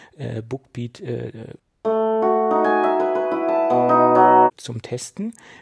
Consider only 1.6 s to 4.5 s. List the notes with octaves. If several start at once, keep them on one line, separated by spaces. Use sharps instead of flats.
A3
F#4
D#4
G#5
E5
B4
B4
E4
A5
B2
D#4
F#3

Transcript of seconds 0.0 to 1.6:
äh, Bookbeat äh,